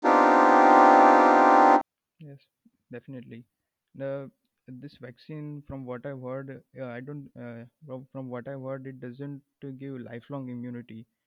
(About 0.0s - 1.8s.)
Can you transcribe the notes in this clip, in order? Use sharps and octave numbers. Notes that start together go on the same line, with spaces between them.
B3 C4 D4 D#4 F4 G4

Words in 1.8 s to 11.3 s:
yes, definitely. The this vaccine, from what I've heard, uh, I don't. Uh, from, what I've heard, it doesn't give lifelong immunity.